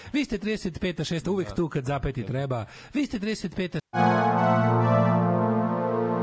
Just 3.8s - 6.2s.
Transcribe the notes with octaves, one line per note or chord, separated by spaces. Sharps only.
A#2 F3 A3 F#5 G#5
E5 F#5
D5 E5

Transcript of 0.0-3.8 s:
Vi ste 35. 6. uvek tu kad zapeti treba. Vi ste 35.